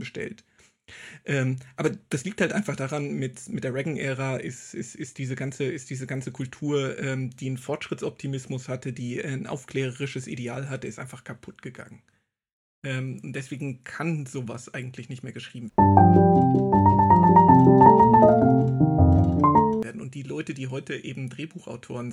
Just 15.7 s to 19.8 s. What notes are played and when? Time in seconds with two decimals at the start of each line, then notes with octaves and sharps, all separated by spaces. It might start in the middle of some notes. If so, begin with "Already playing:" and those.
15.78 G2 A5
15.97 F3 G5
16.16 G3
16.36 C3
16.54 G3
16.72 G2 A5
16.86 A#5
16.92 G2
16.99 A5
17.10 F3 A#5
17.23 A5
17.29 G3
17.36 A#5
17.48 C3 A5
17.67 G3
17.81 A5
17.86 A3 A#5
17.99 A#5
18.05 A#2
18.13 A5
18.22 A3 D#5
18.28 F5
18.41 C3 F5
18.61 C3
18.80 D#3
18.98 F2
19.17 F2
19.36 D3
19.44 C6
19.55 A3 A#5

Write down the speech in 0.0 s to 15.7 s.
bestellt. Ähm, aber das liegt halt einfach daran, mit, mit der Reagan-Ära ist, ist, ist, diese ganze, ist diese ganze Kultur, ähm, die einen Fortschrittsoptimismus hatte, die ein aufklärerisches Ideal hatte, ist einfach kaputt gegangen. Ähm, deswegen kann sowas eigentlich nicht mehr geschrieben